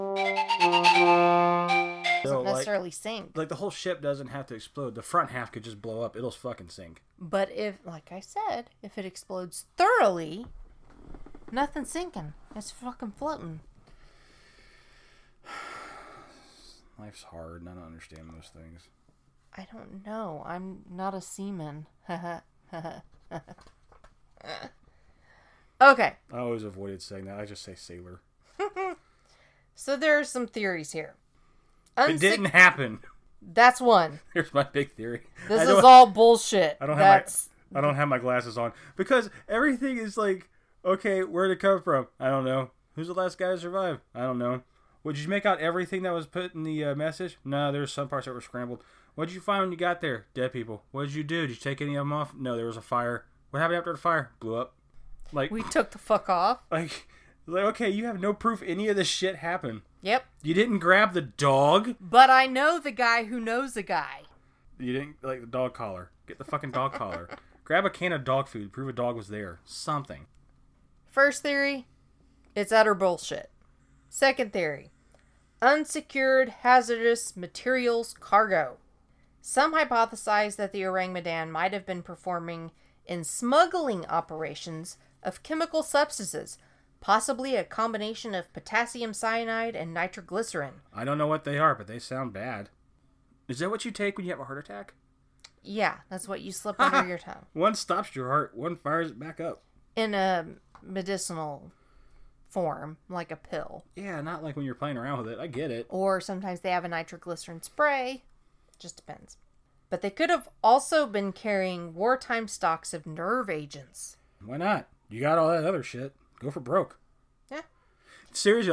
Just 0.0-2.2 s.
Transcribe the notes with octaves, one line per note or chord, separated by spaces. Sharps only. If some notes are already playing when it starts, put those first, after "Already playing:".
Already playing: G3
G5
F5
A5
A#5
F3 A5
A#5
A5
F3 G5
A5
G5
F5